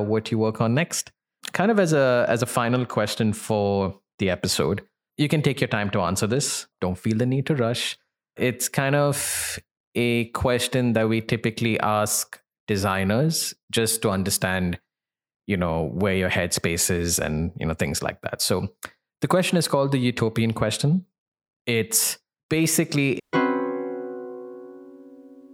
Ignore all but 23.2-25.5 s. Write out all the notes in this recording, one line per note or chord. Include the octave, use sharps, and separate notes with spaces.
C4 C#4 F#4 B4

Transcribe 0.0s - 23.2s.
what you work on next. Kind of as a as a final question for the episode you can take your time to answer this. Don't feel the need to rush. It's kind of a question that we typically ask designers just to understand you know where your headspace is and you know things like that. So the question is called the utopian question. It's basically